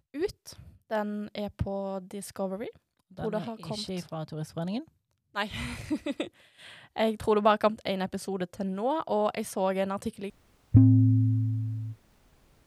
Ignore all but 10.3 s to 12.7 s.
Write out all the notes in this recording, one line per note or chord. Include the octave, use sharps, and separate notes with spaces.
A2 C4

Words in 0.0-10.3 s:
ut. Den er på Discovery. Den det er kommet. ikke fra Turistforeningen. Nei. jeg tror det bare har kommet én episode til nå, og jeg så en artikkel